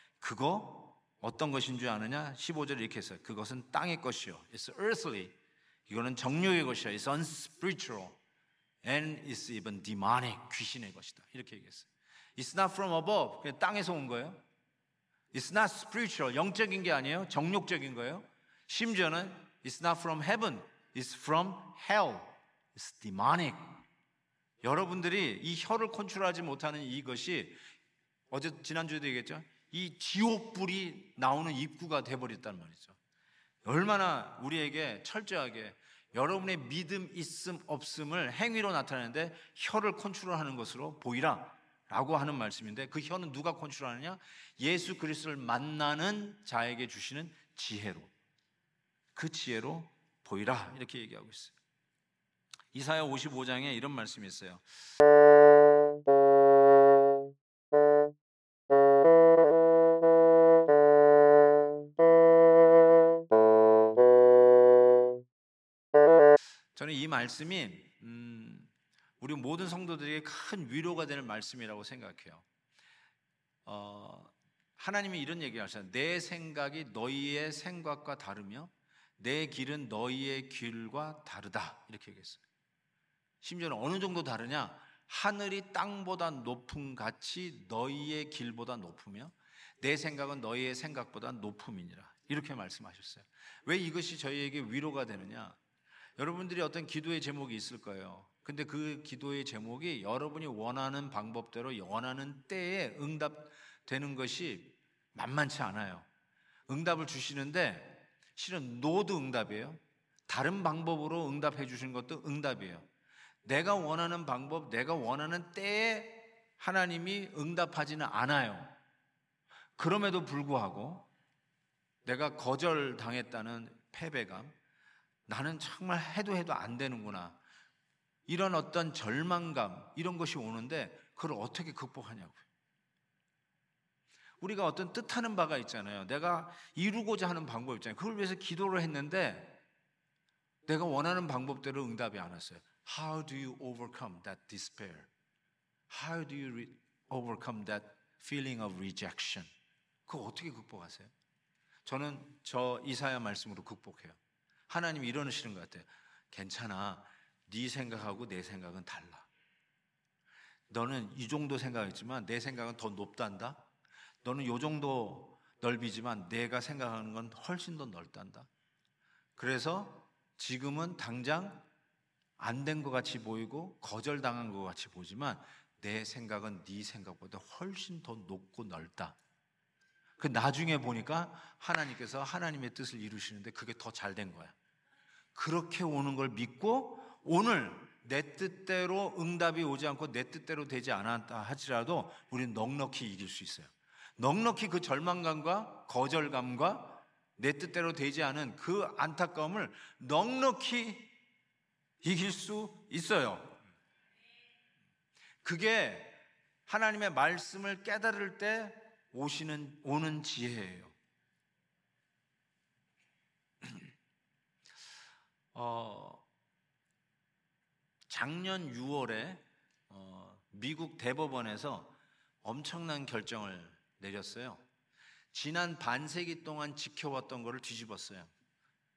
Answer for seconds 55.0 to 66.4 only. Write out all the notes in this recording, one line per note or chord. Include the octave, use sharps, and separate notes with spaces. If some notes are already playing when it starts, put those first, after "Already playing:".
Already playing: D3
C#3
D3
C#3
E3
E3
D3
E3
E3
D3
E3
A2
B2
D3
E3
D3